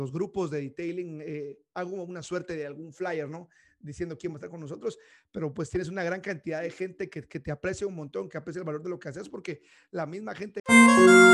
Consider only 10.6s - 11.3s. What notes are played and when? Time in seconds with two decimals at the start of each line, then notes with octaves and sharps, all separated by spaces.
10.68 A#3 C5
10.88 C#5
10.97 F#3
11.07 F5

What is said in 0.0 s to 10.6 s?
los grupos de detailing, eh, hago una suerte de algún flyer, ¿no? Diciendo quién va a estar con nosotros, pero pues tienes una gran cantidad de gente que, que, te aprecia un montón, que aprecia el valor de lo que haces, porque la misma gente